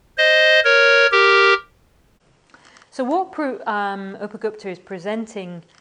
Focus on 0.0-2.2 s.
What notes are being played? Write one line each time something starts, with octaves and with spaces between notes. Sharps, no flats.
C5 D#5
A#4 C#5
G4 A#4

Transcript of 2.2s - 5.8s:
So, what um, Upagupta is presenting